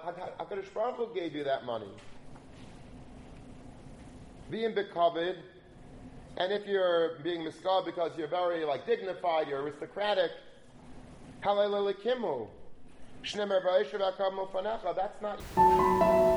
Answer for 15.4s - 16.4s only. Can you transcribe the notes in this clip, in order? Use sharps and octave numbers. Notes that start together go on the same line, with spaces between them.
F#3 A5
F#3 B5
F#3 E5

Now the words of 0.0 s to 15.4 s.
HaKadosh Baruch Hu gave you that money being bekovid, and if you're being miskal because you're very like dignified, you're aristocratic. That's not